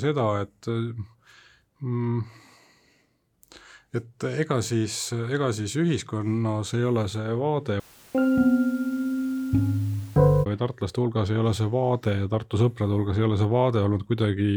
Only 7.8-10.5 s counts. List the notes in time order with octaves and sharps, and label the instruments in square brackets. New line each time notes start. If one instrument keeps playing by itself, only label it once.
[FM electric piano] C4 F6
[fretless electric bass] B3
G#2 C#4
[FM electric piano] G1 B4 C5 [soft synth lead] D3 [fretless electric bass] C#4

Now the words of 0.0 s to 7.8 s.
seda, et mm, et ega siis, ega siis ühiskonnas ei ole see vaade